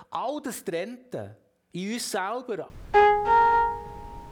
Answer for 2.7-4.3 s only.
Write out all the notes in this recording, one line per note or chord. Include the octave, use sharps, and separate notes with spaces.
G#4
A#4